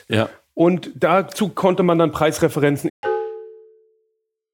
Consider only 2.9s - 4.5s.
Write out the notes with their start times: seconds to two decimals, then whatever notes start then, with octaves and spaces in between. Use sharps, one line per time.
3.03 F#4 A4 C5 G#5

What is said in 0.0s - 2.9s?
ja. Und dazu konnte man dann Preisreferenzen